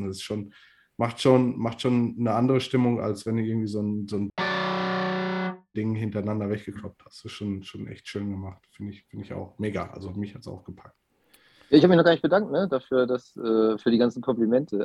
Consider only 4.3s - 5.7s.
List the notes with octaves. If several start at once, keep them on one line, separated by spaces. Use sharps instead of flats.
F#3 D5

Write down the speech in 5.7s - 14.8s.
Ding hintereinander weggekloppt hast. Das ist schon, schon echt schön gemacht. Finde ich, find ich auch mega. Also mich hat es auch gepackt. Ich habe mich noch gar nicht bedankt ne, dafür, dass, äh, für die ganzen Komplimente.